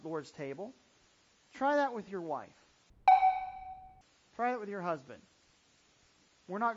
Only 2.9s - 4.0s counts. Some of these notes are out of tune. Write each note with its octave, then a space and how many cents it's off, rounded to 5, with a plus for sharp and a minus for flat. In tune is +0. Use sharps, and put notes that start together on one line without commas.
F#5 +30